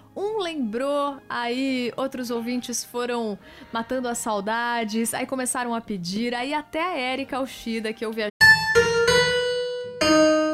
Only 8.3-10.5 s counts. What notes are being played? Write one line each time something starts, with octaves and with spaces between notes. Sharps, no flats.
A5
A#4
B4
D#4